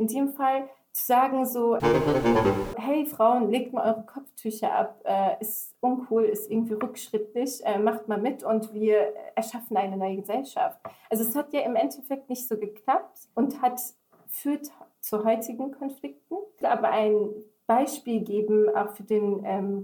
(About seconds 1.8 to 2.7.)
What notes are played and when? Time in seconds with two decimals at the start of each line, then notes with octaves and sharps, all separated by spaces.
1.82 A#2 D3
1.93 C3 D#3
2.05 D3
2.13 C3
2.23 A#2
2.33 A2
2.44 G2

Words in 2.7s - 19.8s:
hey Frauen, legt mal eure Kopftücher ab, äh, ist uncool, ist irgendwie rückschrittlich, äh, macht mal mit und wir erschaffen eine neue Gesellschaft. Also es hat ja im Endeffekt nicht so geklappt und hat führt zu heutigen Konflikten. Aber ein Beispiel geben auch für den ähm,